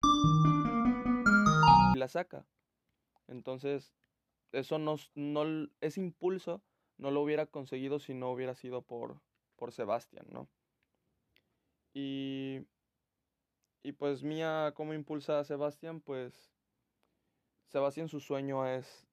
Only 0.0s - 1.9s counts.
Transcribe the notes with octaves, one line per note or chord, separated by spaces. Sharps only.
D4 D6
D#3
D4
A#3
B3
B3
G#3 F6
D#3 D#6
A#5
B1 G#5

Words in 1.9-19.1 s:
la saca. Entonces, eso no, no, ese impulso no lo hubiera conseguido si no hubiera sido por, por Sebastián, ¿no? Y, y pues Mía, ¿cómo impulsa a Sebastián? Pues Sebastián su sueño es